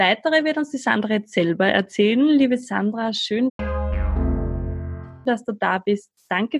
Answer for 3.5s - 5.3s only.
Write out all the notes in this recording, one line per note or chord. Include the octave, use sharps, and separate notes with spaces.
D2 G#3 C5
G1
F2 C3 A3
E2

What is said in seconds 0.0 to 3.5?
Weitere wird uns die Sandra jetzt selber erzählen. Liebe Sandra, schön,